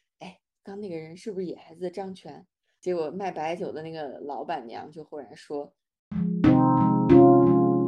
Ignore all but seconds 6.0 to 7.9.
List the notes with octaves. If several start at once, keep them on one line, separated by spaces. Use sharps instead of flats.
F3 G#3
C3 C4 D#4
F3 G#3
C3 C#4 F4
F3 G#3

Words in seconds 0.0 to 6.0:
：“哎，刚那个人是不是野孩子张全？”结果卖白酒的那个老板娘就忽然说。